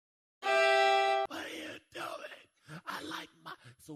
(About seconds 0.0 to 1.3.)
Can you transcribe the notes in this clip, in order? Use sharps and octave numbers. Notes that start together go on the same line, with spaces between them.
G4 E5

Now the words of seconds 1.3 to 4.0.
What are you doing? I like my. So